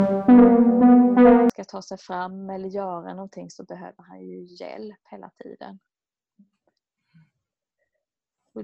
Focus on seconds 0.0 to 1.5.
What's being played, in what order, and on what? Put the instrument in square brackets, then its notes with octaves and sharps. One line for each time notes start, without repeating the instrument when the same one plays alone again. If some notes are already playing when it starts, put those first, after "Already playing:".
Already playing: [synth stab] G3
B3
A#3
B3
B3
A#3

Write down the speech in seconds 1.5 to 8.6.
ska ta sig fram eller göra någonting så behöver han ju hjälp hela tiden. Och